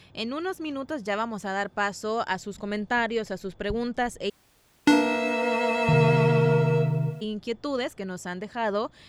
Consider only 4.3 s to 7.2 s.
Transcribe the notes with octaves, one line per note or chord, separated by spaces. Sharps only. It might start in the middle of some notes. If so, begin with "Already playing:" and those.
A#3 D4 B4 E5
C3 D#3 A#4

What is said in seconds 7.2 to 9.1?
inquietudes que nos han dejado